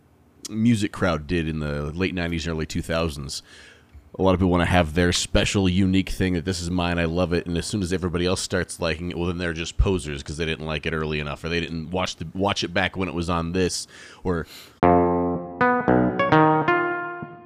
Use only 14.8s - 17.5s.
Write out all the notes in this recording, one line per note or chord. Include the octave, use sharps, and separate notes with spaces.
F2
B3
B1
C#5
D#3
F4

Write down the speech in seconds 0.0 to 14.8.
music crowd did in the late '90s and early 2000s. A lot of people want to have their special, unique thing that this is mine. I love it, and as soon as everybody else starts liking it, well, then they're just posers because they didn't like it early enough, or they didn't watch the watch it back when it was on this, or